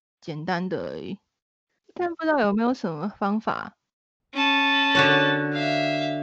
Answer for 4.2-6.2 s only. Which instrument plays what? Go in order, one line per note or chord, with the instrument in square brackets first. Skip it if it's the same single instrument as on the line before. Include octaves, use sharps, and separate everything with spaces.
[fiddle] C#4 A5
[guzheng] D3 F#4 C#5
[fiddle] E5 F5